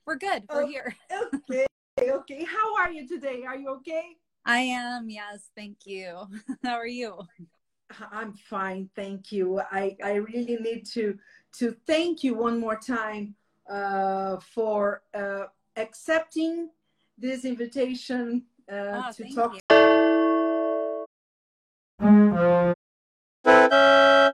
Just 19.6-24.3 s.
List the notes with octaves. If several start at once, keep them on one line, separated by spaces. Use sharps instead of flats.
E4 A4 D5 E5 C#6
G#3
F3
C4 E4 A4 B4
C#4 E5 G6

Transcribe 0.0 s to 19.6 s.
We're good. We're oh, here. okay. Okay. How are you today? Are you okay? I am. Yes. Thank you. How are you? I'm fine. Thank you. I, I really need to, to thank you one more time uh, for uh, accepting this invitation uh, oh, to talk you.